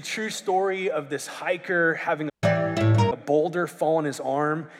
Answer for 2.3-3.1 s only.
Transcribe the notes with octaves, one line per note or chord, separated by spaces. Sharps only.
E3 G4 D5
A2 E4
G2 A#4